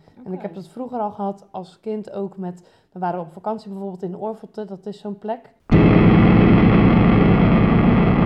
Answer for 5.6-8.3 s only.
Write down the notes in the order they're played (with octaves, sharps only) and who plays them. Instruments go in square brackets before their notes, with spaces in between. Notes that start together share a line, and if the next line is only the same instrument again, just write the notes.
[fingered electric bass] D1 A#1 G#2 E3